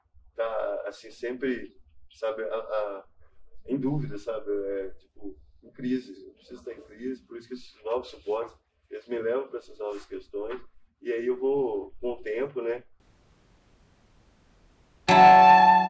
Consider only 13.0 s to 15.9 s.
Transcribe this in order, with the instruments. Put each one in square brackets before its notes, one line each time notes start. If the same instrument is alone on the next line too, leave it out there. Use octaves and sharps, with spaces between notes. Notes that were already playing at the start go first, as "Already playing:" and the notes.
[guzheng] F#3 E4 [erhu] A5